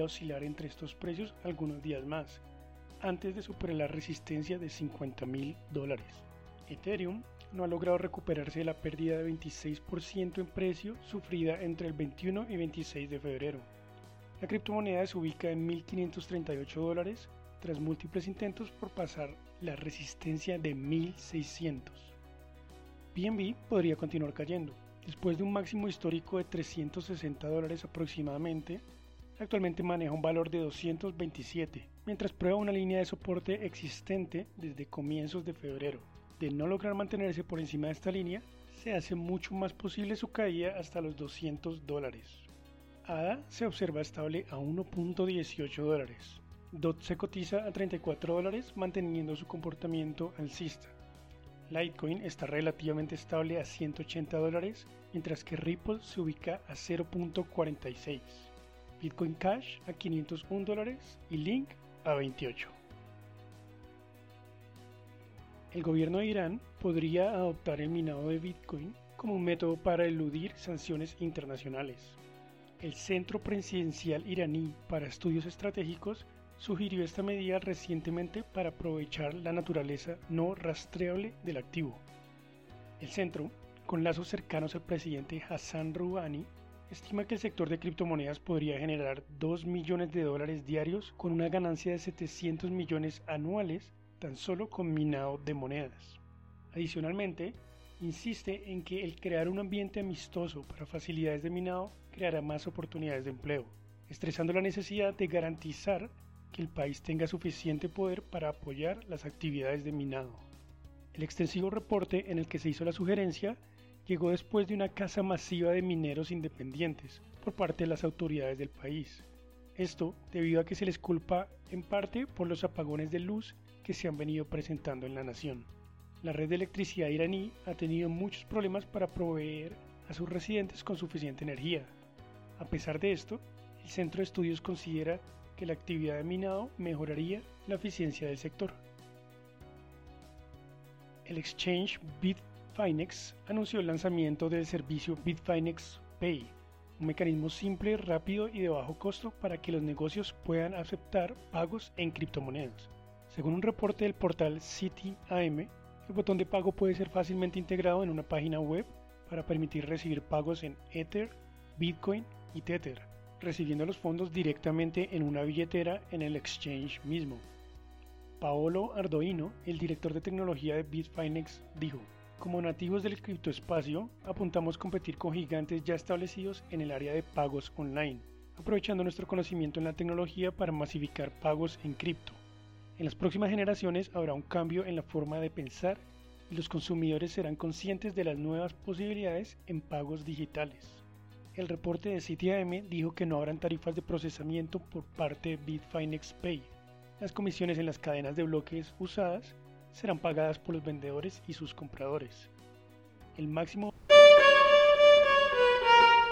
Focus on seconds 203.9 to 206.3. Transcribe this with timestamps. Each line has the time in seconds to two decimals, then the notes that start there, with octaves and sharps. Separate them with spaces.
204.11 D5
204.40 C#5
204.69 D5
204.97 D5
205.26 C#5
205.55 B4
205.84 A#4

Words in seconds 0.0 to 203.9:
oscilar entre estos precios algunos días más, antes de superar la resistencia de 50 mil dólares. Ethereum no ha logrado recuperarse de la pérdida de 26% en precio sufrida entre el 21 y 26 de febrero. La criptomoneda se ubica en 1.538 dólares tras múltiples intentos por pasar la resistencia de 1600. BNB podría continuar cayendo. Después de un máximo histórico de 360 dólares aproximadamente, actualmente maneja un valor de 227, mientras prueba una línea de soporte existente desde comienzos de febrero. De no lograr mantenerse por encima de esta línea, se hace mucho más posible su caída hasta los 200 dólares. ADA se observa estable a 1.18 dólares. DOT se cotiza a 34 dólares manteniendo su comportamiento alcista. Litecoin está relativamente estable a 180 dólares, mientras que Ripple se ubica a 0.46. Bitcoin Cash a 501 dólares y Link a 28. El gobierno de Irán podría adoptar el minado de Bitcoin como un método para eludir sanciones internacionales. El Centro Presidencial Iraní para Estudios Estratégicos sugirió esta medida recientemente para aprovechar la naturaleza no rastreable del activo. El centro, con lazos cercanos al presidente Hassan Rouhani, estima que el sector de criptomonedas podría generar 2 millones de dólares diarios con una ganancia de 700 millones anuales tan solo con minado de monedas. Adicionalmente, insiste en que el crear un ambiente amistoso para facilidades de minado creará más oportunidades de empleo, estresando la necesidad de garantizar que el país tenga suficiente poder para apoyar las actividades de minado. El extensivo reporte en el que se hizo la sugerencia llegó después de una caza masiva de mineros independientes por parte de las autoridades del país. Esto debido a que se les culpa en parte por los apagones de luz que se han venido presentando en la nación. La red de electricidad iraní ha tenido muchos problemas para proveer a sus residentes con suficiente energía. A pesar de esto, el Centro de Estudios considera que la actividad de minado mejoraría la eficiencia del sector. El exchange Bitfinex anunció el lanzamiento del servicio Bitfinex Pay, un mecanismo simple, rápido y de bajo costo para que los negocios puedan aceptar pagos en criptomonedas. Según un reporte del portal CityAM, el botón de pago puede ser fácilmente integrado en una página web para permitir recibir pagos en Ether, Bitcoin y Tether recibiendo los fondos directamente en una billetera en el exchange mismo. Paolo Ardoino, el director de tecnología de Bitfinex, dijo, como nativos del criptoespacio, apuntamos a competir con gigantes ya establecidos en el área de pagos online, aprovechando nuestro conocimiento en la tecnología para masificar pagos en cripto. En las próximas generaciones habrá un cambio en la forma de pensar y los consumidores serán conscientes de las nuevas posibilidades en pagos digitales el reporte de CityAM dijo que no habrán tarifas de procesamiento por parte de Bitfinex Pay. Las comisiones en las cadenas de bloques usadas serán pagadas por los vendedores y sus compradores. El máximo